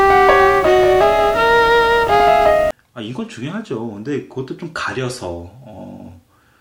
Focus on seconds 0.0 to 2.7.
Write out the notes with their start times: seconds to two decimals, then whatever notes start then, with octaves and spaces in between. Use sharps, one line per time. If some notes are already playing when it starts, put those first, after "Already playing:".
Already playing: G4 G5
0.10 F#5
0.29 C#5
0.64 F#4 D#5
0.83 D5
1.00 G#4 E5
1.19 E5
1.37 A#4
2.09 G#4 F5
2.20 F5
2.27 E5
2.46 D#5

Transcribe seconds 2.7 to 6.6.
아, 이건 중요하죠. 근데 그것도 좀 가려서, 어,